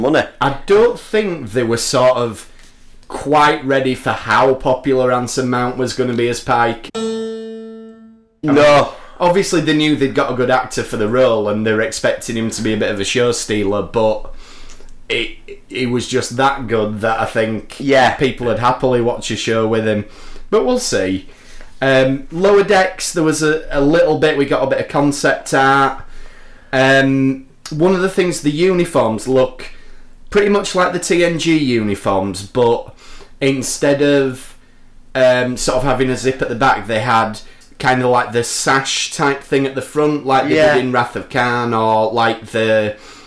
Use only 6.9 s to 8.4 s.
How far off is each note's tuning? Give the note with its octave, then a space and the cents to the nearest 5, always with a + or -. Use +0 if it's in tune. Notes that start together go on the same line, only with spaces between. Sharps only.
A3 +25